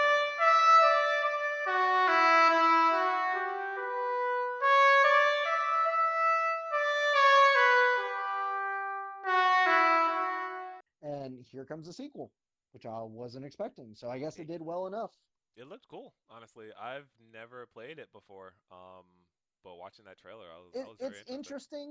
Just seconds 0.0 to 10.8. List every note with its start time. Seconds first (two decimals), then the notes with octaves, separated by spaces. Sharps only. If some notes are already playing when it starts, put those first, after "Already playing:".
Already playing: D5
0.40 E5
0.83 D5
1.24 D5
1.67 F#4
2.08 E4
2.50 E4
2.93 F#4
3.35 G4
3.77 B4
4.62 C#5
5.04 D5
5.45 E5
5.87 E5
6.72 D5
7.15 C#5
7.56 B4
7.98 G4
9.25 F#4
9.66 E4
10.09 F#4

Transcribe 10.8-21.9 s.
And here comes the sequel, which I wasn't expecting. So I guess it did well enough. It looked cool. Honestly, I've never played it before. Um, but watching that trailer, I was, I was very it's interesting.